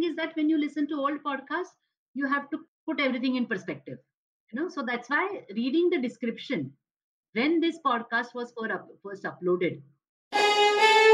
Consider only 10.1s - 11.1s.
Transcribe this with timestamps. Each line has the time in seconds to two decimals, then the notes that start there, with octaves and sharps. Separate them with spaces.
10.34 G#4
10.79 A4